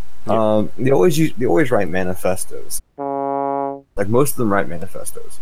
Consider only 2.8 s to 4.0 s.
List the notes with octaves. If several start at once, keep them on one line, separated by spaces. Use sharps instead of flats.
C#3